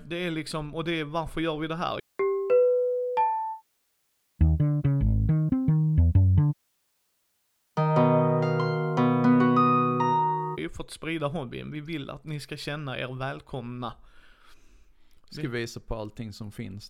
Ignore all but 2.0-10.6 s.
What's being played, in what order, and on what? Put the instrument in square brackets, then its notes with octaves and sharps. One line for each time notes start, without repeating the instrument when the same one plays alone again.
[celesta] G4
B4
A5
[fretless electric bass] D#2
D3
C#3
G#1
D#3
C4
D#3
E2
F#2
D3
[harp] D#3
B2
F5
C6
B2
B3
F#4
D#6
A#5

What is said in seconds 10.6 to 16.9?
Ju för att sprida hobbyn. Vi vill att ni ska känna er välkomna. Ska visa på allting som finns.